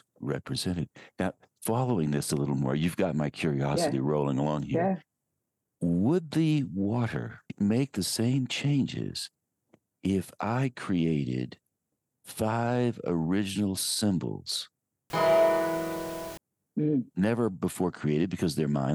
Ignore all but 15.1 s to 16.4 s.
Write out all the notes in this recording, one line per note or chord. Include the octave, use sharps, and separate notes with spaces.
E3 F#3 G#3 D4 E4 A#4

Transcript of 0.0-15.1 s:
represented. Now, following this a little more, you've got my curiosity yeah. rolling along here. Would the water make the same changes if I created five original symbols?